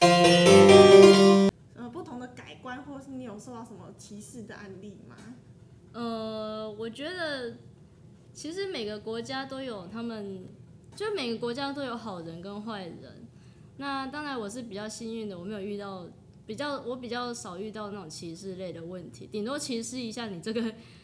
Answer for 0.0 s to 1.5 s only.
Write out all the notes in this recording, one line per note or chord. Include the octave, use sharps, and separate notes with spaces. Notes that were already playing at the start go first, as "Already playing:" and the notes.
F3 F4
F3 B4
G2 A4
B2 G4
G3
F4
G3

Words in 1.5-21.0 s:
呃不同的改观，或者是你有受到什么歧视的案例吗？呃，我觉得其实每个国家都有他们，就每个国家都有好人跟坏人。那当然我是比较幸运的，我没有遇到比较我比较少遇到那种歧视类的问题，顶多歧视一下你这个。